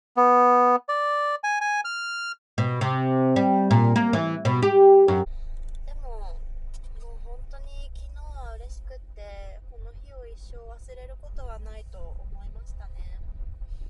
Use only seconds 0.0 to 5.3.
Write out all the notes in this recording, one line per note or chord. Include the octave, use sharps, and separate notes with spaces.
B3
D5
G#5
G#5
F6
B2
C3
G3
A#2
A#3
E3
B2
G4
F#2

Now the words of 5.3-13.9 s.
でももう本当に昨日は嬉しくってこの日を一生忘れることはないと思いましたね。